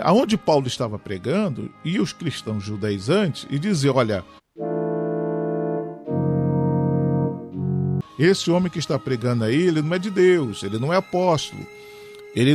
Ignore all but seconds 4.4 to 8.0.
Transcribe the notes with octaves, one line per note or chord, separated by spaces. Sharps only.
E3 A3 D4 F4
F#2 C#3 F3 A#3 D#4
F#2 C#3 F#3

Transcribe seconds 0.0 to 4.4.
aonde Paulo estava pregando, e os cristãos judaizantes e dizer: olha,